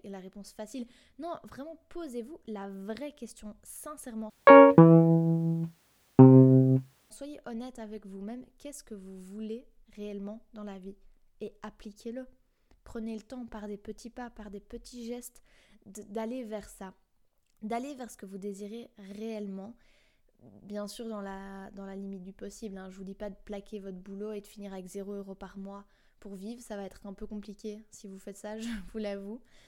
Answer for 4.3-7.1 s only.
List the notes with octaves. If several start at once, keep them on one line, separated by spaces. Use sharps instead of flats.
C#4 A#4 C#5
E3
C3